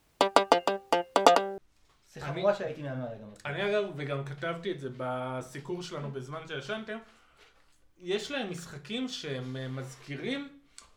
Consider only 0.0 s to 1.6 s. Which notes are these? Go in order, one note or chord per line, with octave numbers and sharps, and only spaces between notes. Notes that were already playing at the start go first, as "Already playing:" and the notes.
G3
G3
F3
G3
F3
G3
F3
G3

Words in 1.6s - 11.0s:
אני- חבורה שהייתי מהמר גם. אני אגב, וגם כתבתי את זה בסיקור שלנו בזמן שישנתם, יש להם משחקים שהם אה, מזכירים